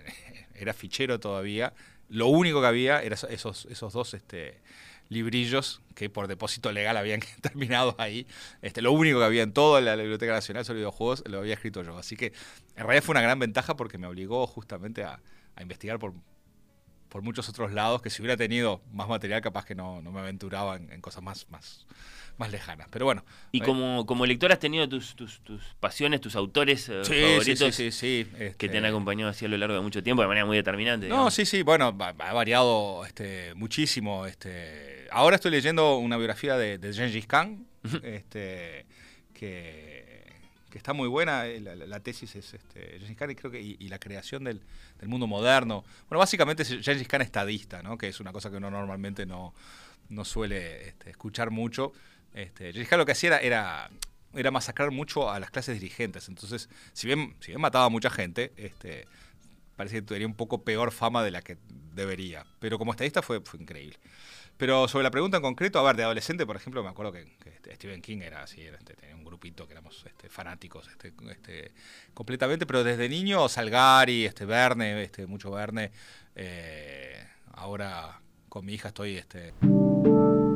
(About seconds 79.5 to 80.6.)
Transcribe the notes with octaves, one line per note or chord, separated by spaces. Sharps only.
C3 D#3 G3 D4
A3 D4 A4